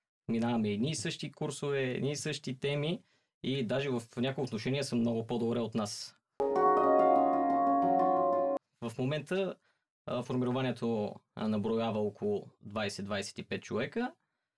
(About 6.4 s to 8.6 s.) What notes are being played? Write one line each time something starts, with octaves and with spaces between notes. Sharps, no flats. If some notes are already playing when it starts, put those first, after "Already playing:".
Already playing: C#4 G#4 A#4
F4
F#4
F4
D#5
C#4
F4 F5
C#4
F4
C#4
C#4
F#3
F4
F#3
F4